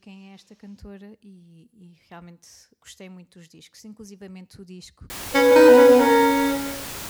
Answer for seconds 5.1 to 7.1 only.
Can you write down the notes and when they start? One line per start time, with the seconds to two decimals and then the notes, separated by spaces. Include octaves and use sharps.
5.34 C#4 B4
5.51 C#4
5.56 D#4
5.69 B3
5.77 C#4
5.89 B3
5.99 C#4 A#4